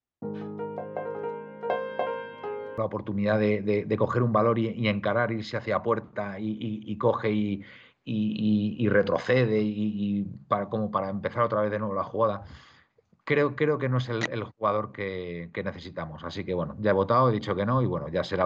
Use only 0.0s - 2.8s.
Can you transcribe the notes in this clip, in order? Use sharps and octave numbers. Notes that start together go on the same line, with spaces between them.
G#2 D#3 G#3 A#4
G#4
A#4
C5
C5
A#4
G#4
A#4
A#4
C5
C5
A#4
G#4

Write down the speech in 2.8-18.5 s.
la oportunidad de, coger un valor y, encarar, irse hacia puerta y, coge y, retrocede y, para, como para empezar otra vez de nuevo la jugada. Creo, creo que no es el, jugador que, que, necesitamos. Así que bueno, ya he votado, he dicho que no y bueno, ya será